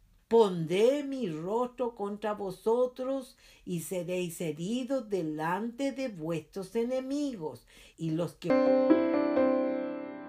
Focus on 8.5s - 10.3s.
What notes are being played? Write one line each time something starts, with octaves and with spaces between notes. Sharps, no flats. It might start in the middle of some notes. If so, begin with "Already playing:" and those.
Already playing: C4 D4
C4
E4
D4
C4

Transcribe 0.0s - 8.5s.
Pondré mi rostro contra vosotros y seréis heridos delante de vuestros enemigos, y los que